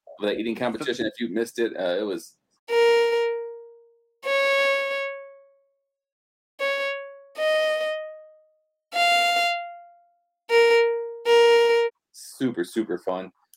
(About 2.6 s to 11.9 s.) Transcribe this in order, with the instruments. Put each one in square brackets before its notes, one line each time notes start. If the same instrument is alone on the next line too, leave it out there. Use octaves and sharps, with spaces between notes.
[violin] A#4
C#5
C#5
D#5
F5
A#4
A#4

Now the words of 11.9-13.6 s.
super super fun.